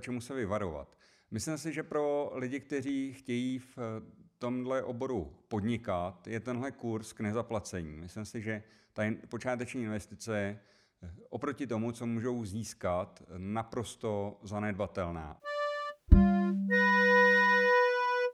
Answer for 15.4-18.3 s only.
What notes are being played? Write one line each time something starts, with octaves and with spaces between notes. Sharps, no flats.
D5
G3 F4
B4 A#6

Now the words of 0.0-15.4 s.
čemu se vyvarovat. Myslím si, že pro lidi, kteří chtějí v tomhle oboru podnikat, je tenhle kurz k nezaplacení. Myslím si, že ta počáteční investice je oproti tomu, co můžou získat, naprosto zanedbatelná.